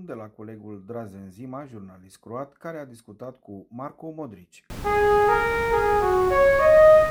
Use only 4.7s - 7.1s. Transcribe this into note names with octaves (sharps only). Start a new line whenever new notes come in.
G#4
A#4
G#4
F#4
C#5
D#5